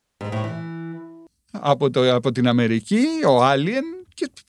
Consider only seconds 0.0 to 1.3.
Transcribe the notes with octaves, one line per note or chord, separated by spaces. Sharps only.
G#2
A2
E3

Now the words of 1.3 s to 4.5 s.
από, το, από την Αμερική, ο Alien και